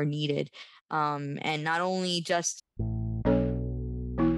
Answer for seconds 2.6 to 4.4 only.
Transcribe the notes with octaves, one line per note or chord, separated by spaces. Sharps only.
A1 A2
B1 B2 F#3 B3 D4 A4 C#5
E3 B3 E4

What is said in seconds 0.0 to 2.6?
needed. Um and not only just